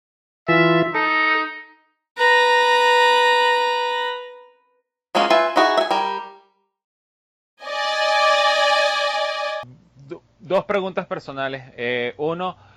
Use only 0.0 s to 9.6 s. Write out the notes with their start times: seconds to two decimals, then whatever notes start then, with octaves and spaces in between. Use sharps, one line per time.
0.48 E3 F4 E5
0.95 D#4 A4
2.17 B4 A#5
5.15 F#3 G#3 A#3 C#4 F4
5.30 F4 B4 E5 G#5
5.56 D#4 E4 F#4 G#4
5.77 E5 G#5
5.91 G3 A#4
7.62 D5 D#5 G#5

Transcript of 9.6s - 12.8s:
do- dos preguntas personales. Eh, uno,